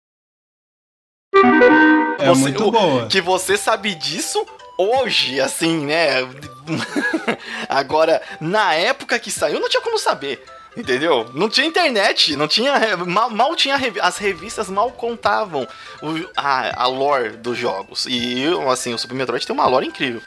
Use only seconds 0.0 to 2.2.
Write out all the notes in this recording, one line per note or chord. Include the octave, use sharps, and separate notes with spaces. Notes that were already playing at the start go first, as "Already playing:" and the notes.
G4
B3
D#4
B4
D#4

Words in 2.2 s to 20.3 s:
é você- muito o- boa. Que você sabe disso hoje, assim, né? Agora, na época que saiu, não tinha como saber. Entendeu? Não tinha internet, não tinha. Mal, mal tinha. revi- As revistas mal contavam o- a, a lore dos jogos. E, assim, o Super Metroid tem uma lore incrível.